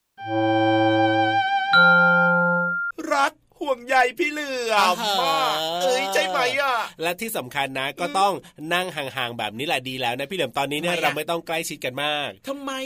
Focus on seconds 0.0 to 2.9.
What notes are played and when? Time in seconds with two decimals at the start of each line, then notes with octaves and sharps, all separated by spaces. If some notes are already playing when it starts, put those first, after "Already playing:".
0.24 A2 G5
1.73 F3 F6